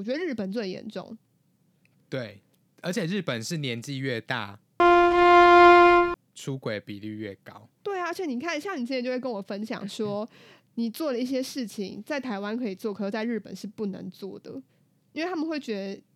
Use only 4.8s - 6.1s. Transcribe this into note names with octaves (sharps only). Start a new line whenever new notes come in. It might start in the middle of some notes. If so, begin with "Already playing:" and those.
Already playing: F4
F4